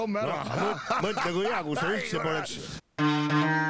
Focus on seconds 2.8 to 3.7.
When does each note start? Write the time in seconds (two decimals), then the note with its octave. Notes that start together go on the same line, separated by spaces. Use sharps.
2.98 D3
3.30 D3
3.41 D#3